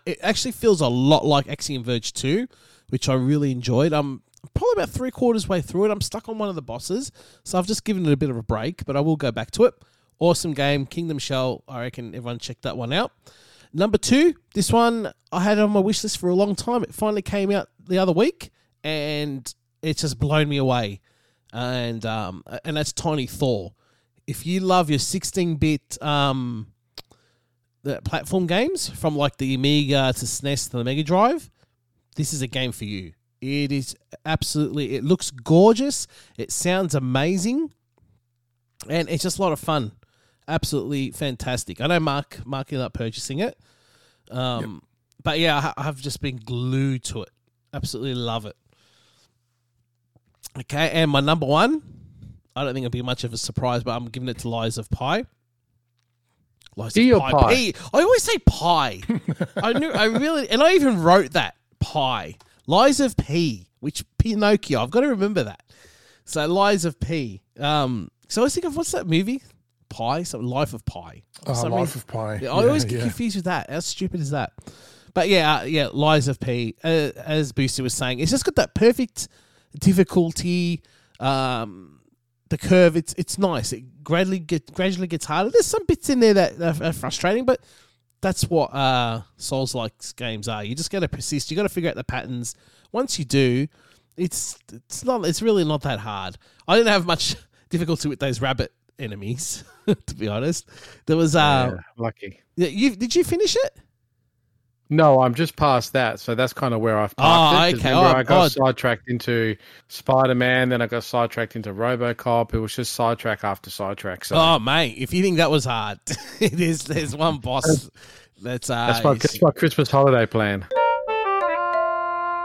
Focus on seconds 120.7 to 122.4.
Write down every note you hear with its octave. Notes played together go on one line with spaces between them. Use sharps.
C5
A#4 D5
A4
G4
F4 D5
E4
F4
E5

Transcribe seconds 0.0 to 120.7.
It actually feels a lot like Axiom Verge 2, which I really enjoyed. I'm probably about three quarters way through it. I'm stuck on one of the bosses, so I've just given it a bit of a break, but I will go back to it. Awesome game, Kingdom Shell. I reckon everyone check that one out. Number two, this one I had on my wish list for a long time. It finally came out the other week, and it's just blown me away. And um, and that's Tiny Thor. If you love your 16-bit um, the platform games from like the Amiga to SNES to the Mega Drive, this is a game for you. It is absolutely. It looks gorgeous. It sounds amazing, and it's just a lot of fun. Absolutely fantastic. I know Mark Mark ended up purchasing it, um, but yeah, I I've just been glued to it. Absolutely love it. Okay, and my number one, I don't think it'll be much of a surprise, but I'm giving it to Lies of Pi. Lies Pea of or pie? P. I always say pie. I knew. I really, and I even wrote that pie. Lies of P, which Pinocchio. I've got to remember that. So Lies of P. Um. So I was thinking, what's that movie? Pie. Something. Life of Pi. Uh, Something- Life of Pi. yeah, I always get confused with that. How stupid is that? But yeah, uh, yeah, Lies of P. Uh, as Boosty was saying, it's just got that perfect difficulty. Um, the curve, it's it's nice. It gradually get gradually gets harder. There's some bits in there that are frustrating, but that's what uh, Souls like games are. You just got to persist. You got to figure out the patterns. Once you do, it's it's not. It's really not that hard. I didn't have much difficulty with those rabbit enemies, to be honest. There was uh, Yeah, lucky. yeah, you did you finish it? No, I'm just past that, so that's kind of where I've Oh, parked it. 'cause okay. Remember, Oh, I got God. sidetracked into Spider Man, then I got sidetracked into RoboCop. It was just sidetrack after sidetrack. So Oh mate, if you think that was hard, it is. There's one boss that's uh, that's my that's my Christmas holiday plan.